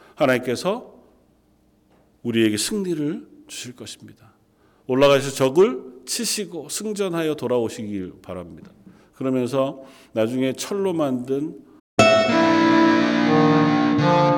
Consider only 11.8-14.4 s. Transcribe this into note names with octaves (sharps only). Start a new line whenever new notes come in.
F#4 E5
A#3 D4 E4
D#3
D3 F3